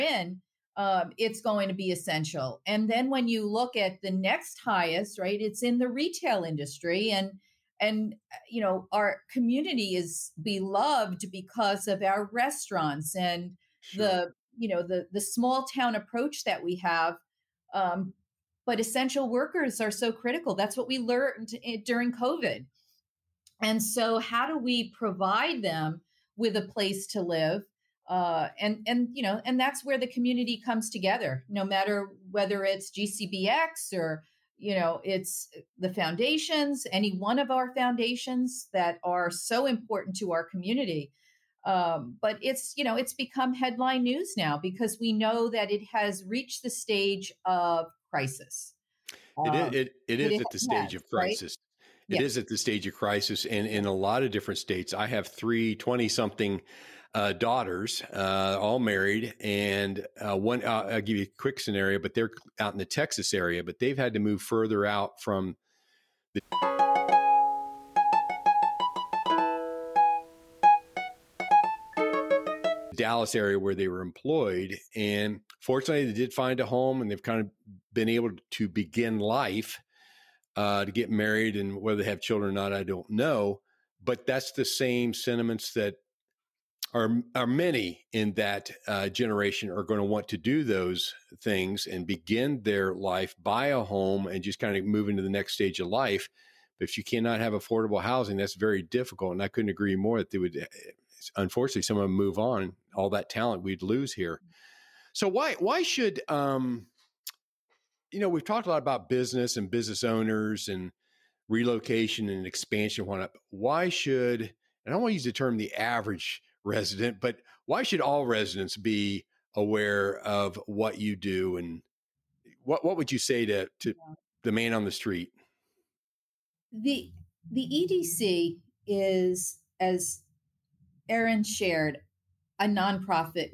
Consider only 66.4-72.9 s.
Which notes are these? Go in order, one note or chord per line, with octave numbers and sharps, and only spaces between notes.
B5
C#4 G#4 B4 A5
G#5
F#5
F#5
G#5
G#5
A5
F#5
G#5
A5
B5
B5
A5
E4 B4 B5
A5
G#5
G#5
F#5
F#5
G#5
A5
D#4 A4 A5
C#5
C#5
D#5
E5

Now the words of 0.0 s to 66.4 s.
in, um, it's going to be essential. And then when you look at the next highest, right, it's in the retail industry, and and you know our community is beloved because of our restaurants and sure. the you know the the small town approach that we have. Um, but essential workers are so critical. That's what we learned during COVID. And so, how do we provide them with a place to live? Uh, and and you know, and that's where the community comes together. No matter whether it's GCBX or you know it's the foundations, any one of our foundations that are so important to our community. Um, but it's you know it's become headline news now because we know that it has reached the stage of crisis. Um, it, it, it is at the stage of crisis. It yeah. is at the stage of crisis. And in a lot of different states, I have three 20 something uh, daughters, uh, all married. And uh, one, uh, I'll give you a quick scenario, but they're out in the Texas area, but they've had to move further out from the